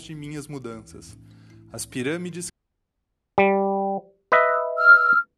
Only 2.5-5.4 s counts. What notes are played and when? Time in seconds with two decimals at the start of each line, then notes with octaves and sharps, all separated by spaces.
3.38 G3
4.32 B4 D#5 E5
4.77 E6 F6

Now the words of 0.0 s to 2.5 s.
de minhas mudanças. As pirâmides